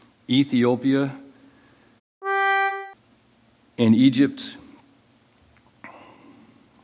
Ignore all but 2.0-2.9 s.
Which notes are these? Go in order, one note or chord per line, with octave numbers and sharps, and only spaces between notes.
G4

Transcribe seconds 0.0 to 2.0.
Ethiopia